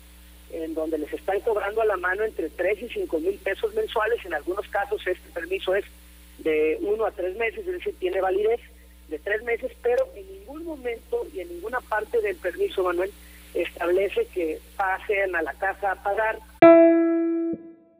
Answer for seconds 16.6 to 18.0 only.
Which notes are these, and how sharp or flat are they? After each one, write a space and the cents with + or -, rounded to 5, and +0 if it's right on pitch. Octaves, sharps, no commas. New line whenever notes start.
E4 +15